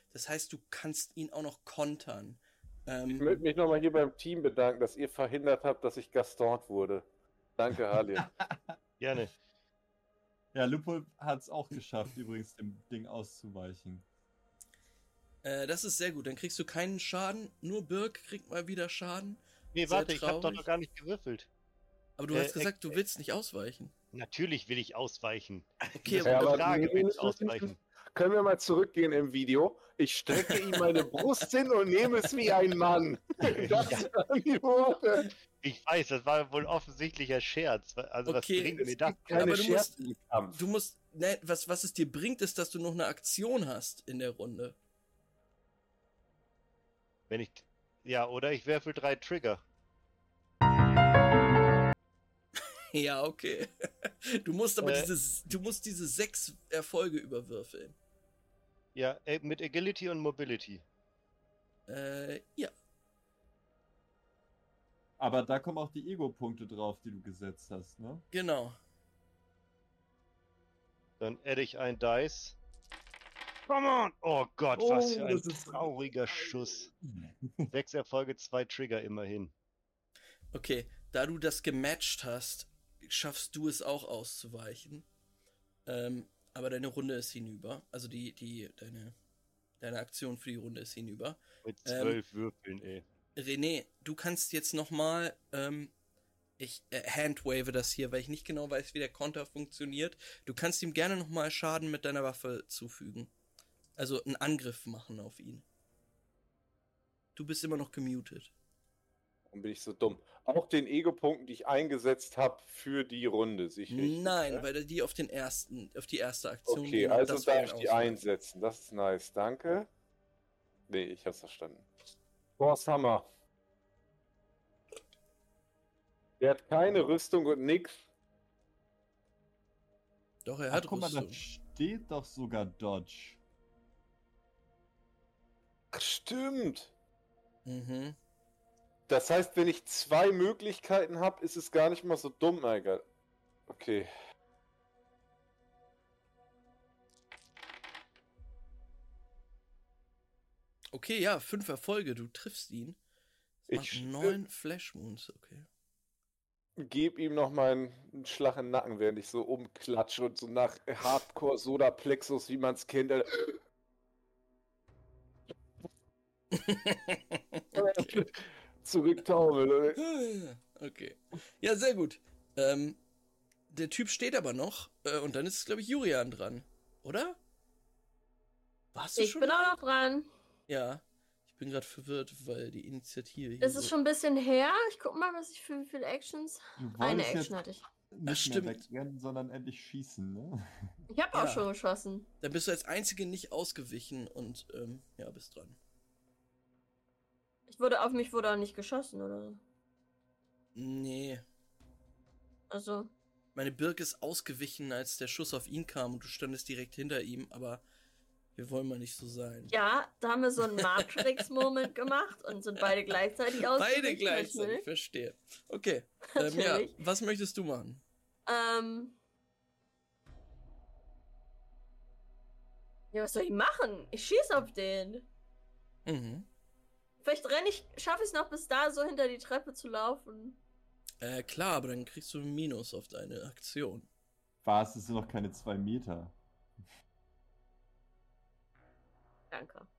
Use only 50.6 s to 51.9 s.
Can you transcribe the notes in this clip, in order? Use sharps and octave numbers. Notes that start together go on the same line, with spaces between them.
C2 A#5
C2
C2 F5
C2 C#5
C3 A4
C3 A4
C2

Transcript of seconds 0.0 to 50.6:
Das heißt, du kannst ihn auch noch kontern. Ich Ähm, möchte mich nochmal hier beim Team bedanken, dass ihr verhindert habt, dass ich gastont wurde. Danke, Harley. Gerne. Ja, Lupo hat es auch geschafft, übrigens dem Ding auszuweichen. äh, das ist sehr gut. Dann kriegst du keinen Schaden. Nur Birk kriegt mal wieder Schaden. Nee, warte, ich habe doch noch gar nicht gewürfelt. Aber du Äh, hast gesagt, du äh, willst nicht ausweichen. Natürlich will ich ausweichen. Okay, Das aber, ist aber eine Frage, nee, ausweichen. Können wir mal zurückgehen im Video? Ich strecke ihm meine Brust hin und nehme es wie ein Mann. Das waren die Worte. Ich weiß, das war wohl offensichtlicher Scherz. Also Okay, was bringt Es mir das? keine Aber du musst- du musst, ne, was, was es dir bringt, ist, dass du noch eine Aktion hast in der Runde. Wenn ich. Ja, oder ich werfe drei Trigger.